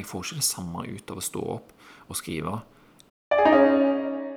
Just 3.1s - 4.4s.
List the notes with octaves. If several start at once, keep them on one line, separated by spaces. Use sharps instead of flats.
D5
G#4
D#4
C#4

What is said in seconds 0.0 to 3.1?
Jeg får ikke det samme ut av å stå opp og skrive